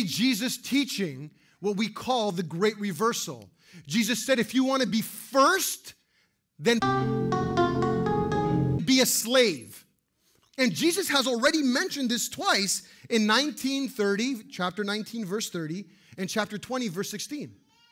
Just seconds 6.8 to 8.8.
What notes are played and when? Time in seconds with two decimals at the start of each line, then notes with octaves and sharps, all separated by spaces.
6.82 C3 G4
7.01 A3
7.19 F3
7.32 F#4
7.38 E2
7.57 C3 F4
7.76 A3
7.82 F#4
7.94 F3
8.06 G#4
8.13 E2
8.31 D#2 G#4
8.50 F1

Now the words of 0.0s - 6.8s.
Jesus teaching what we call the great reversal. Jesus said, if you want to be first, then